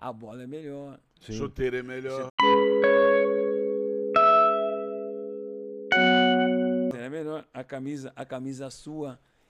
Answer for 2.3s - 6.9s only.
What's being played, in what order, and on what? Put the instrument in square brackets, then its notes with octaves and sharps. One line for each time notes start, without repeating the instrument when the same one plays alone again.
[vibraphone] G#3 C#4 G#4 B4 [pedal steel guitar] B5
[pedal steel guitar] C#5
E5
[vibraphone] F#3 B3 F#4 C#5 [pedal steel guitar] F#5